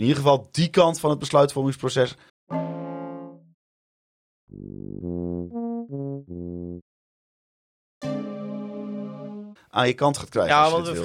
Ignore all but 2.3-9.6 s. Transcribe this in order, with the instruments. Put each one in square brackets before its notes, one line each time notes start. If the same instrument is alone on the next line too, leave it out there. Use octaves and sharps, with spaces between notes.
[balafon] E3 C4 D#5 [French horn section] F3 A3 C#4
[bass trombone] G1
F2
A#3
C#3
F2
[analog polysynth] D3 C4 D5 [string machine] G#3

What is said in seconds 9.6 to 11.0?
aan je kant gaat krijgen. Ja, want we wil.